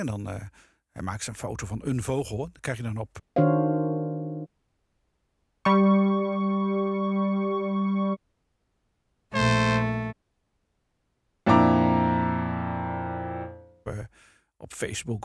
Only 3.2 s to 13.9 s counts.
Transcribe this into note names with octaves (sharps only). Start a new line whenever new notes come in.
D#3 D4 F#4 C5 C#5 F5
G3 C#6
A#1 A3 C5
F2 A#2 D4 E4 A#5 D6